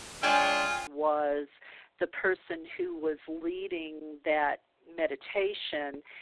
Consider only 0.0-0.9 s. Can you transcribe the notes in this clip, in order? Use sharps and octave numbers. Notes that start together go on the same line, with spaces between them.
G#3 D4 F4 C#5 G5 G#5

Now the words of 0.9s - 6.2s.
was the person who was leading that meditation